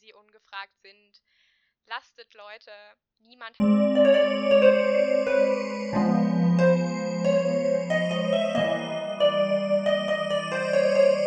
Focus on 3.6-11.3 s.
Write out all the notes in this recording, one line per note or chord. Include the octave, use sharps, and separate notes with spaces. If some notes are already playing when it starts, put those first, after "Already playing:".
Already playing: G#3 C4 D5
D5
C#5
D5
C#5
C5
B4
F3 G#3 B3
C5
C#5
D#5
D#5
E5
E3 G3 A#3 D#5
D5
D#5
D#5
D5
C5
C#5
C#5